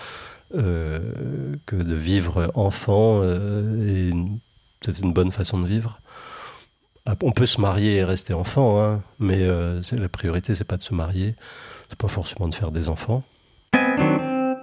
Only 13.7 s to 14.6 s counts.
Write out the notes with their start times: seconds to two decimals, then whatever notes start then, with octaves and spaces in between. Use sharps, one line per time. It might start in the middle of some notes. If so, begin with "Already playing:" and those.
13.74 B3 C4 D#5 G#5
13.97 D#3 F#3 C4 D4
14.19 C4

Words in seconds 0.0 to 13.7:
euh, que de vivre enfant euh, est une- peut-être une bonne façon de vivre. On peut se marier et rester enfant, hein, mais euh, c'est- la priorité c'est pas de se marier, c'est pas forcément de faire des enfants.